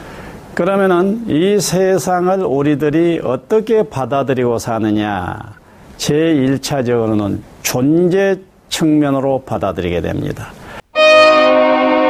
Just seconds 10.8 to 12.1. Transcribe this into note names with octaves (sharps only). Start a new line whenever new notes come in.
C4 D#4 F#4 D#5